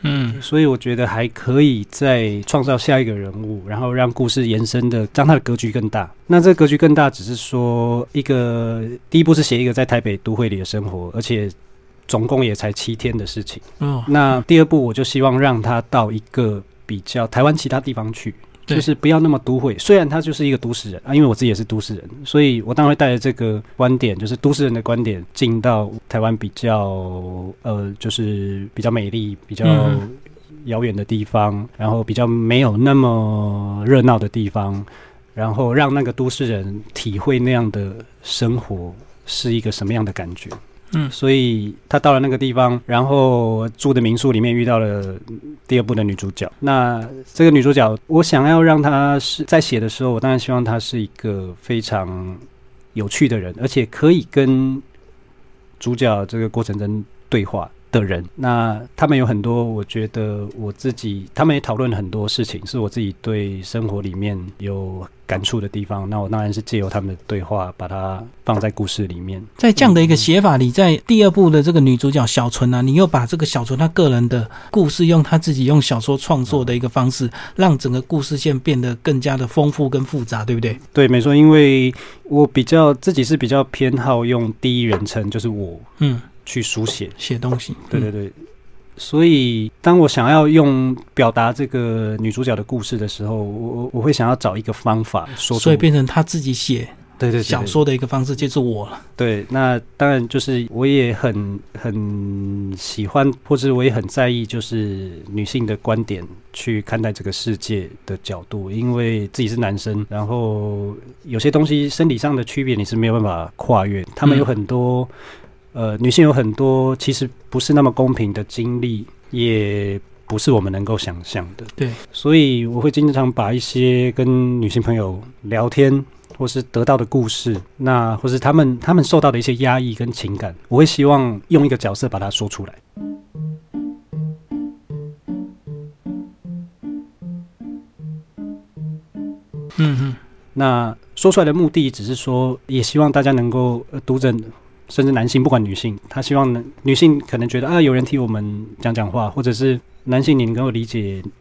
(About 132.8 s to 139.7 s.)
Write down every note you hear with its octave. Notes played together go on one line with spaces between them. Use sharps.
G#3 D4
D#3
A#3 D4
D#3
A#3 D4
D3
F#3 A#3 D4
D3
F#3 A#3 D4
F3
A#3 D4
F3
A#3 D4
D#3
G#3 D4
D#3
G#3 D4
D3